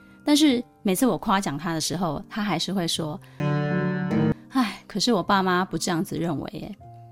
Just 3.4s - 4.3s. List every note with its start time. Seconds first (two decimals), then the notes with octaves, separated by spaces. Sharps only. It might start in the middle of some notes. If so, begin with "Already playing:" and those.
Already playing: D3 F#3
3.70 F#3
4.10 A2 D#3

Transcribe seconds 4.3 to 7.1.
唉，可是我爸妈不这样子认为耶。